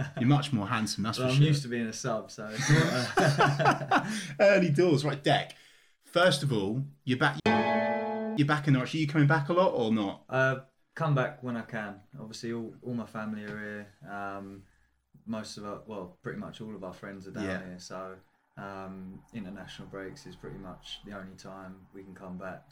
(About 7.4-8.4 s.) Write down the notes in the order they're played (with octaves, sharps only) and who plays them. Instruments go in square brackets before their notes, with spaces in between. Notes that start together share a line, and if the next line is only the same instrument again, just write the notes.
[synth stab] A#2 G#5 [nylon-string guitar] A3